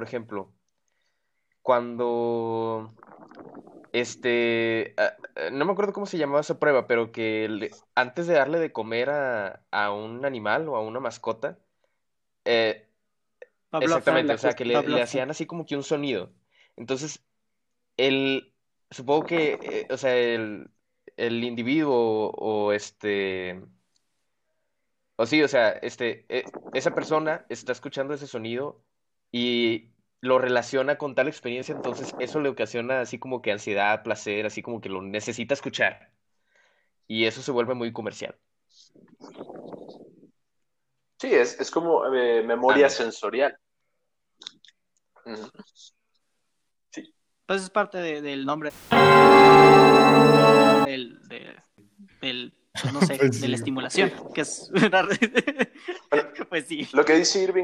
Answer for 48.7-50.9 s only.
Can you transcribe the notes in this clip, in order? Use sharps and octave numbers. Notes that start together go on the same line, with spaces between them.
D3 A3 A#3 C#4 G4 C5 E6
C#4 E5